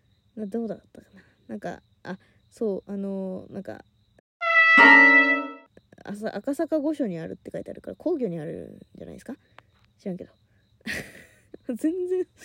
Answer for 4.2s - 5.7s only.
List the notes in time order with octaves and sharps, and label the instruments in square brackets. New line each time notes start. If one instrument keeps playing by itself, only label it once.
[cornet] E5
[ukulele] C#4 D4 A#4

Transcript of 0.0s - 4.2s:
などうだったかななんか、あ、そう、あのーなんか、